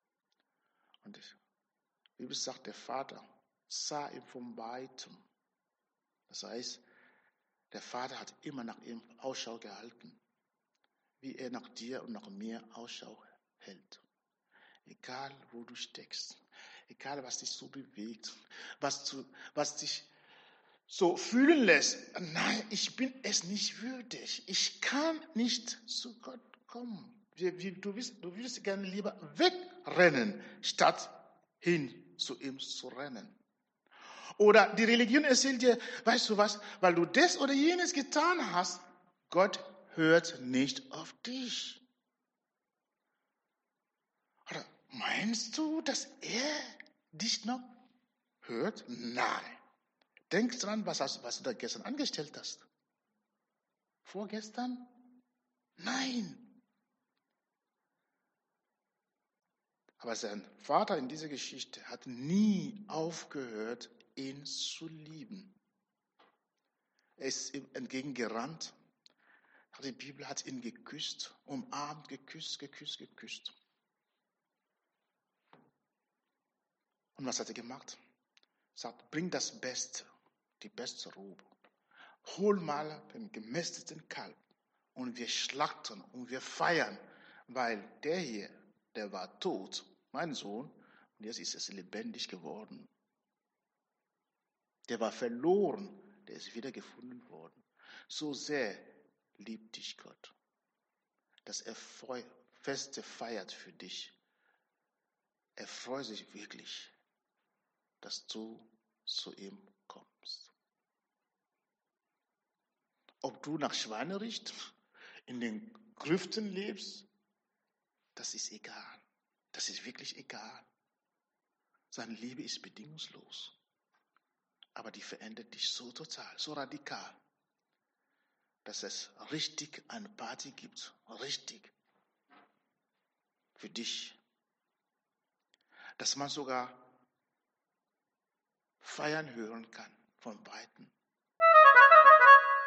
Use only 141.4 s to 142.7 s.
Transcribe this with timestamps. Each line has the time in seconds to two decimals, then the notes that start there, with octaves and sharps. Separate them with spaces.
141.41 E5
141.54 D#5
141.64 C#5
141.76 B4
141.80 C#5
141.91 E5
141.95 D#5
142.05 C#5
142.10 D#5
142.20 B4
142.25 C#5